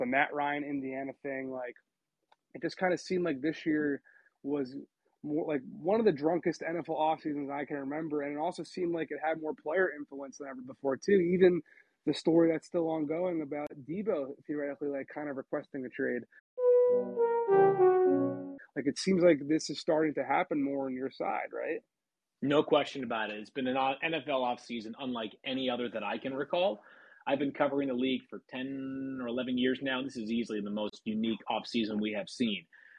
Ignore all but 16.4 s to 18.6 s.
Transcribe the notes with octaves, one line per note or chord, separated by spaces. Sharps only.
B4
B2 G3
A#4
C#3 E3 G3 G4
F#4
B2 F#3 C#4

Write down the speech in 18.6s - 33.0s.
Like it seems like this is starting to happen more on your side, right? No question about it. It's been an NFL offseason unlike any other that I can recall. I've been covering the league for 10 or 11 years now. This is easily the most unique offseason we have seen.